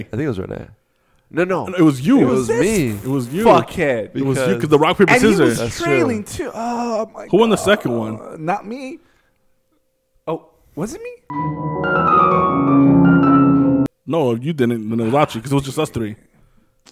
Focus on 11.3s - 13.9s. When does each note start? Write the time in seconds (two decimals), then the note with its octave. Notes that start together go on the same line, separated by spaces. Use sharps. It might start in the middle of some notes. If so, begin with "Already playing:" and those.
Already playing: D3 B5
11.39 D#2
11.58 D#2
11.75 F#3
11.84 F6
11.94 E2 E6
12.07 D#6
12.13 F#3
12.19 D6
12.31 E2 C#6
12.49 C#3
12.67 C#3 D6
12.86 F2
13.04 F2 F6
13.23 C#3 E6
13.42 E2
13.60 C3